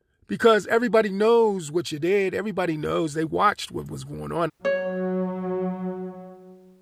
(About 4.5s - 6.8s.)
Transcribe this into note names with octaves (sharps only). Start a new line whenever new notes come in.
F#3 C#5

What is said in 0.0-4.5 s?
Because everybody knows what you did. Everybody knows they watched what was going on.